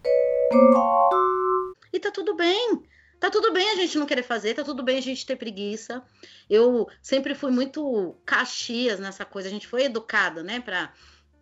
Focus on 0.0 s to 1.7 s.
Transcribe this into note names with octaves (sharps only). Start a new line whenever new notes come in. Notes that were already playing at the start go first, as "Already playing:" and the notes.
B4 C#5 D#5
A#3 B3 C5 C#5 D6
C#5 F5 G5 A5 C6 C#6
F#4 C6 D6 E6